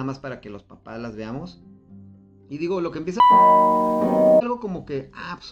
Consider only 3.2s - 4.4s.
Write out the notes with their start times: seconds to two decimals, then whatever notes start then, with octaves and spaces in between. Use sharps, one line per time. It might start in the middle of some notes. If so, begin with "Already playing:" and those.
Already playing: B5
3.30 D#3 F#3 A#3 D#4
4.00 C3 D#3 F#3 B3